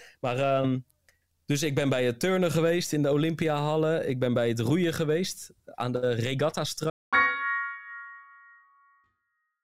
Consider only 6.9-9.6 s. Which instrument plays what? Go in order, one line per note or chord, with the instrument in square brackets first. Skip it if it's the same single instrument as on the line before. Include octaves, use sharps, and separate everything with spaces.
[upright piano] C#6 F6 G#6 A#6 C#7